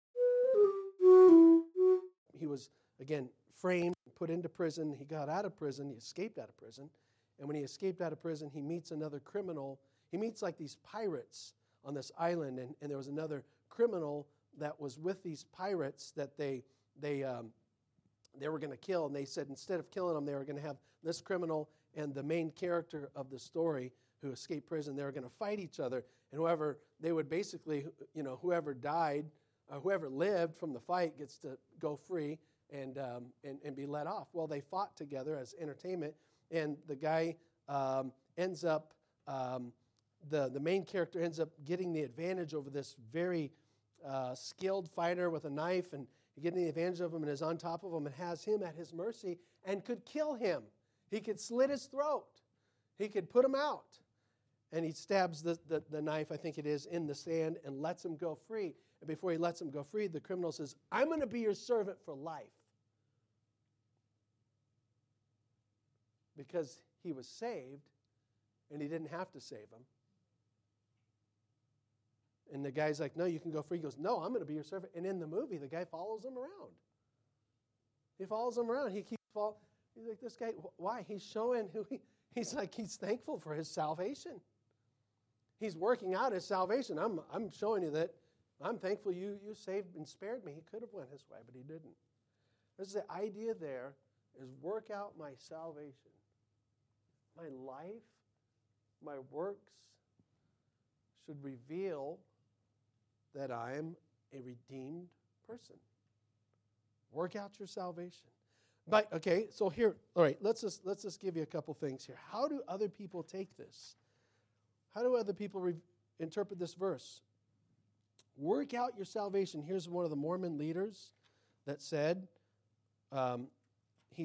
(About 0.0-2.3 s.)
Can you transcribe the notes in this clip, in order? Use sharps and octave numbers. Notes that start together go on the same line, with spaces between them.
B4
C5
G#4
G4
F#4
E4
F#4